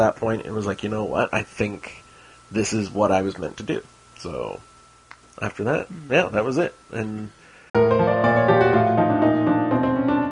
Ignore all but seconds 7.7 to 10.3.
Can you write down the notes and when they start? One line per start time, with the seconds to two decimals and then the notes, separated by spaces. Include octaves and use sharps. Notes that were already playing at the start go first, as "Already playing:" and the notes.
7.75 A2 A#4
7.91 C5
7.99 F3
8.07 D5
8.24 A#2 D5
8.36 C#5
8.48 F3 G4
8.61 F#4
8.73 A2 F4
8.97 F3 D#4
9.10 D4
9.22 A#2 D#4
9.47 F3 D4
9.71 B2 C4
9.83 C4
9.96 C#4
10.08 D4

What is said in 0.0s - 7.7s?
that point, it was like, you know what? I think this is what I was meant to do. So after that, yeah, that was it. And